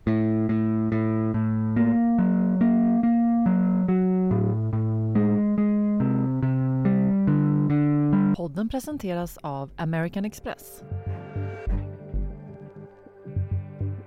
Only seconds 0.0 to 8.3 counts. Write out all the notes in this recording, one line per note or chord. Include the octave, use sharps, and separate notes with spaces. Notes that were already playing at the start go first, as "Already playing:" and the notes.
A2
A2
A2
A2
A#3
F#3
A#3
A#3
F#3
F#3
A2
A2
G#3
G#3
C3
C3
G3
D3
D3
G3